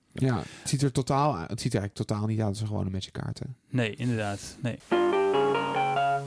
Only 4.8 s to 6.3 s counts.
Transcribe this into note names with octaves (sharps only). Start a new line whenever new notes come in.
G2 F4
G4
C#3 G#4
A#4
C#3 G5
F5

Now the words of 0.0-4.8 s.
Ja, het ziet er totaal, het ziet er eigenlijk totaal niet uit als een gewone magic kaarten. Nee, inderdaad. Nee.